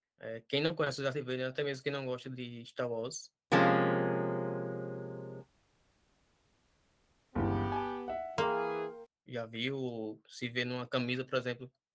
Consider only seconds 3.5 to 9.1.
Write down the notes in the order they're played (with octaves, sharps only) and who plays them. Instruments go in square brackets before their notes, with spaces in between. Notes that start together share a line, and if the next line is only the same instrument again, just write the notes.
[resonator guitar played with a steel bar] C3 F3 G#3 A#3 C#4
[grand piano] G1 C#2 E3 [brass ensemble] B3 G4
[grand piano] G#5 A5
E5 F#5
[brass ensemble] E3 G#4 [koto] A#3 [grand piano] G5 C6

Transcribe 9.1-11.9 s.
já viu, se vê numa camisa, por exemplo,